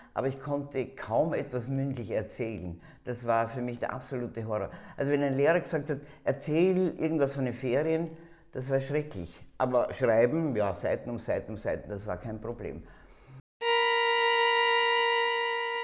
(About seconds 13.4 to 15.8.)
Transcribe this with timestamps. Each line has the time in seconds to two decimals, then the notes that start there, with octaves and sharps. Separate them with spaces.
13.63 A#4 B5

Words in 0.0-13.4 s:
aber ich konnte kaum etwas mündlich erzählen. Das war für mich der absolute Horror. Also wenn ein Lehrer gesagt hat, erzähl irgendwas von den Ferien, das war schrecklich. Aber schreiben, ja, Seiten um Seiten um Seiten, das war kein Problem.